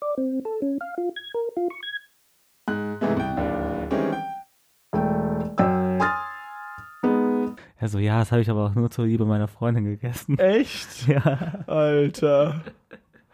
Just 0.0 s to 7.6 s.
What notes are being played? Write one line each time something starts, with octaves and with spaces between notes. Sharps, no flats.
D5
C4
A4
C#4
F5
F4
G#6
A#4
F4
C#6
G#6
G#2 F#6
G#2 C3 E3 G#3 A3
C2 G5
D1 D#2 D4
D#3 E3 G3 G#3 C4 C#4
G5
E1 A3 G5
F#2 C#4 G5 E6
G#5 C6 D#6 F6 A6
G#3 B3 D#4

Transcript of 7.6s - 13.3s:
Er so, ja, das habe ich aber auch nur zur Liebe meiner Freundin gegessen. Echt? ja, Alter.